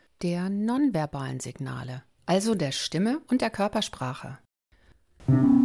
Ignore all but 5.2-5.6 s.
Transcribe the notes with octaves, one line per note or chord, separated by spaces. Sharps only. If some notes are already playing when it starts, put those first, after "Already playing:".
C3 D4
B3 C#4